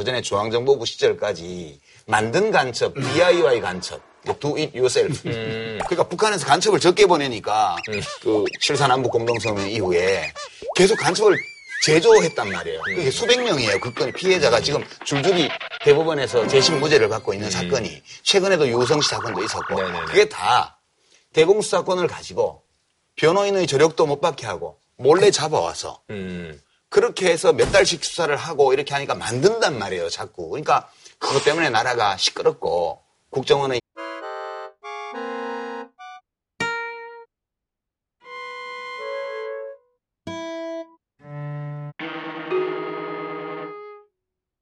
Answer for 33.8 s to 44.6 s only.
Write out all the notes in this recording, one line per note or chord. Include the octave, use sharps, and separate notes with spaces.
E4 B4 C#5 C6 D#6 F6
G4 A4 C5 D#5 F#6
G#4 F5 C#6 D6
A#3 C4 B4 C5 G#5 A#5
F#5 D6
A#4
B4 C6
A4 C#5
E4
D3
D#3 E3
F#4 G#4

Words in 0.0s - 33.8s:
전에 중앙정보부 시절까지 만든 간첩, DIY 간첩 do it yourself. 음. 그러니까 북한에서 간첩을 적게 보내니까 음. 그 실산안보 공동성명 이후에 계속 간첩을 제조했단 말이에요. 그게 수백 명이에요. 그 건이 피해자가 지금 줄줄이 대법원에서 재심 무죄를 받고 있는 음. 사건이 최근에도 유성씨 사건도 있었고 네네네. 그게 다 대공수사권을 가지고 변호인의 저력도 못 받게 하고 몰래 잡아와서 음. 그렇게 해서 몇 달씩 수사를 하고 이렇게 하니까 만든단 말이에요. 자꾸. 그러니까 그것 때문에 나라가 시끄럽고 국정원의